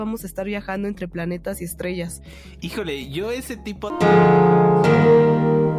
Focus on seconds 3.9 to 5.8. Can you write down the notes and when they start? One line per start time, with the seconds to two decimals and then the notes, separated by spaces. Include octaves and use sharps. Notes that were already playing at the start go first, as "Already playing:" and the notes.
Already playing: D#4 F4
4.00 D3 F3 G#3
4.84 D#3 G3 A#3